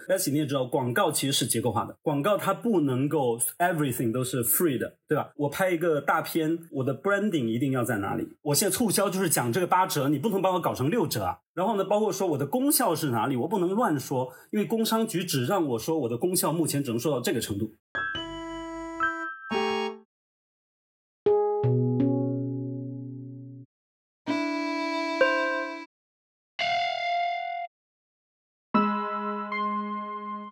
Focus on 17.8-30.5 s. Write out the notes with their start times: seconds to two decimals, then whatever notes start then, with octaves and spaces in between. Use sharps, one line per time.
17.95 E6 G6 G#6
18.15 G1 E4 F#7
19.00 E6 G6
19.51 A3 G4 G#5 A#5 C#6
21.26 G#4
21.63 B2
22.00 C#4
24.27 D4 E4
25.21 C5
26.61 F5 F#5
28.74 G#3 B5 E6
29.52 C6